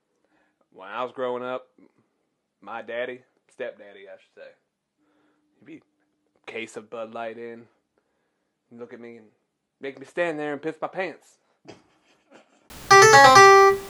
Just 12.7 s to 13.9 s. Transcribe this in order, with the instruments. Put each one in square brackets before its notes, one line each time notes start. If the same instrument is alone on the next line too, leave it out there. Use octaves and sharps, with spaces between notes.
[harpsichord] G4
A4
C#4
C4
G4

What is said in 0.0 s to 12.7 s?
When I was growing up, my daddy, stepdaddy, I should say, he'd be case of Bud Light in, he'd look at me and make me stand there and piss my pants.